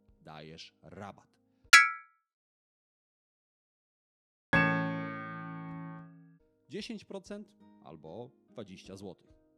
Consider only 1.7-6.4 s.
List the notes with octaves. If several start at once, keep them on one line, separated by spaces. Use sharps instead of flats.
E6 F6 G#6 B6 C#7 D7
A2 E3 C#4 G#6 C#7 E7